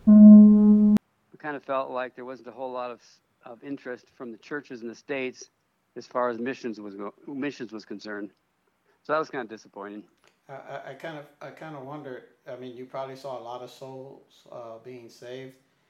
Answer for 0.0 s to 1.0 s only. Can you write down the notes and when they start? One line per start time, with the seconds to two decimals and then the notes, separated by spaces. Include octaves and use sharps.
0.07 G#3